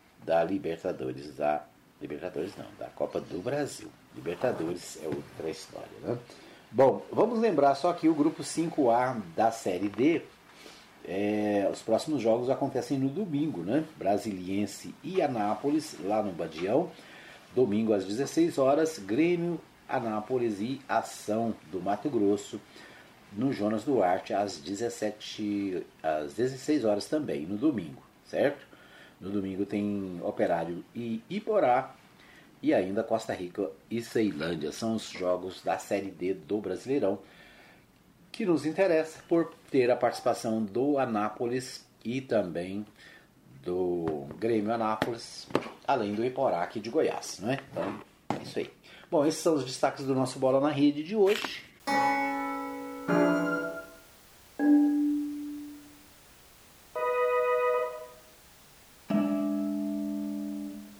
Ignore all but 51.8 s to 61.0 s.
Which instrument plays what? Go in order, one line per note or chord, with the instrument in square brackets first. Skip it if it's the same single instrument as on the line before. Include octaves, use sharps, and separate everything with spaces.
[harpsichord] C#4 [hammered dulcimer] A4 B4 B5
[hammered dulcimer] E3 B4 C6 [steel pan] F3 D4 G#4 [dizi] F6
[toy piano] D4
[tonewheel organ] B4 D#5
[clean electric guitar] G#3 D4 E5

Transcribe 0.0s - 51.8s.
da Libertadores, da Libertadores não, da Copa do Brasil. Libertadores é outra história, né? Bom, vamos lembrar só que o grupo 5A da Série D, é, os próximos jogos acontecem no domingo, né? Brasiliense e Anápolis, lá no Badião. Domingo às 16 horas, Grêmio, Anápolis e Ação do Mato Grosso no Jonas Duarte às 17 às 16 horas também, no domingo, certo? No domingo tem Operário e Iporá e ainda Costa Rica e Ceilândia. São os jogos da Série D do Brasileirão que nos interessa por ter a participação do Anápolis e também do Grêmio Anápolis, além do Iporá aqui de Goiás, não é? Então, é isso aí. Bom, esses são os destaques do nosso Bola na Rede de hoje.